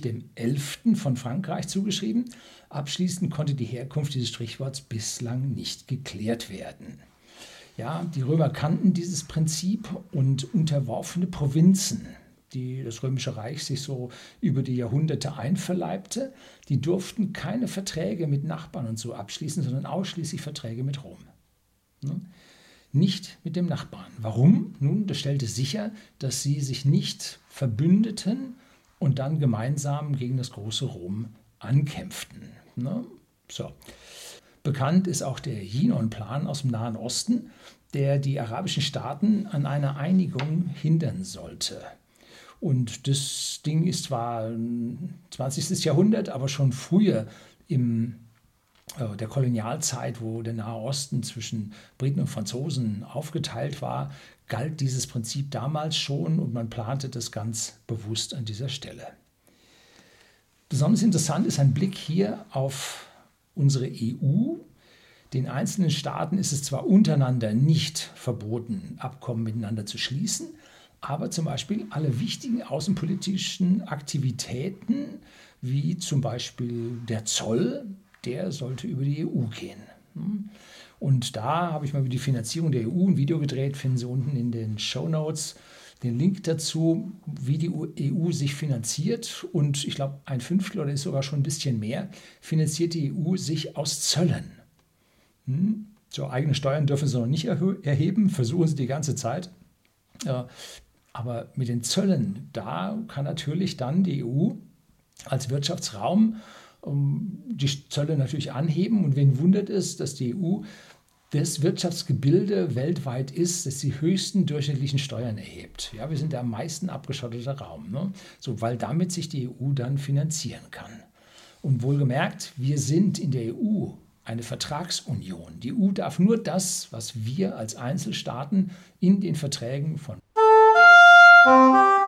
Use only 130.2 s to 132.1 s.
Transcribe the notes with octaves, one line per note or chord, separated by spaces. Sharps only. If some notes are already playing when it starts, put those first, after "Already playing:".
A4
F5
C4
G4